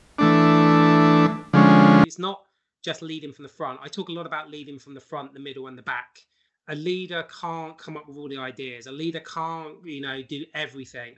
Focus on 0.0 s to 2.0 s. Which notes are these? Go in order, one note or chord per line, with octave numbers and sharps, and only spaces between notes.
E3 A3 D4
D3 F3 G#3 C#4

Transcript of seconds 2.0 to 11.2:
it's not just leading from the front. I talk a lot about leading from the front, the middle, and the back a leader can't come up with all the ideas. A leader can't, you know, do everything.